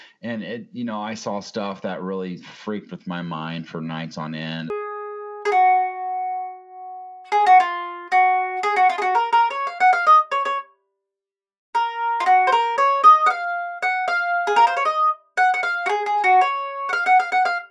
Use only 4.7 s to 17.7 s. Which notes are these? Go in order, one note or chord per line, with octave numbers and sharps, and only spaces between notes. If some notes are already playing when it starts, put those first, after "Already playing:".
Already playing: G#4
G#4
F#4
G#4
F#4
F4
F#4
G#4
F#4
F4
G#4
F#4
A#4
A#4
C#5
F5
F#5
F5
D#5
C#5
C#5
A#4
F4
F#4
C5
A#4
C#5
D#5
F#5
F5
F#5
F5
G#4
A#4
C5
C#5
D#5
F#5
F#5
F5
F#4
G#4
G#4
F#4
C#5
F#5
F5
F#5
F5
F#5
F5